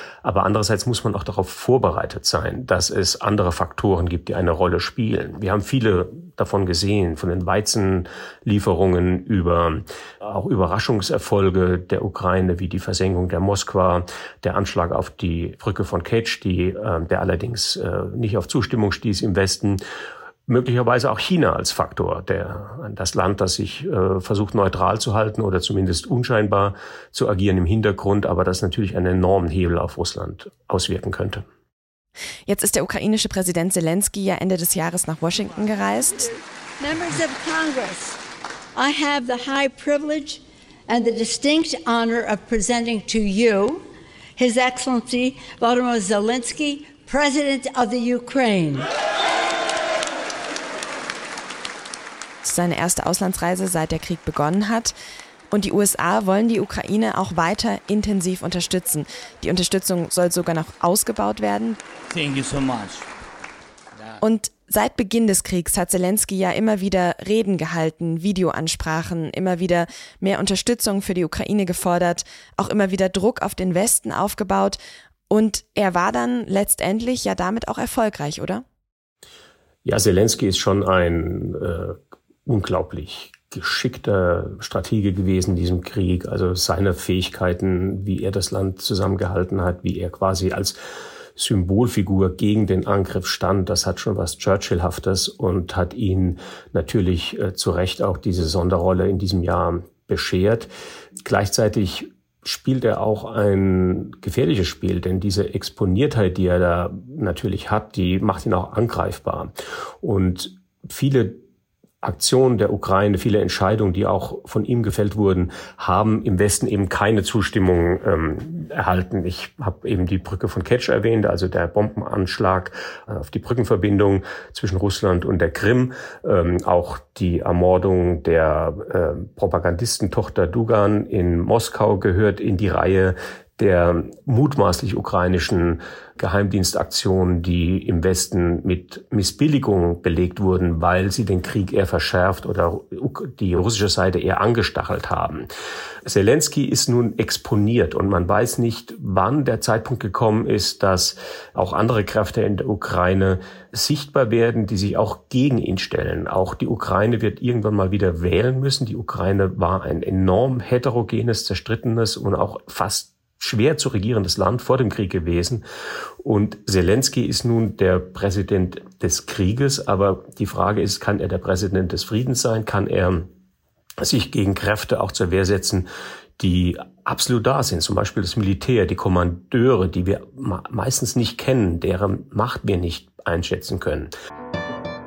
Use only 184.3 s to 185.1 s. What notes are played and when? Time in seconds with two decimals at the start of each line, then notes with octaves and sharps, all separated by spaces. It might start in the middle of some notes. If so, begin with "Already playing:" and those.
Already playing: D2
184.38 B3
184.53 D2 D5
184.69 E1
184.85 D5